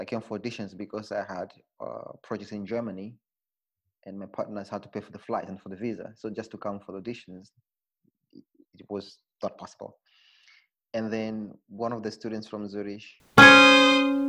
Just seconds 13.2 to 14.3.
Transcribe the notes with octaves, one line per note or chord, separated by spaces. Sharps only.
C#4 C5 C#5 D#6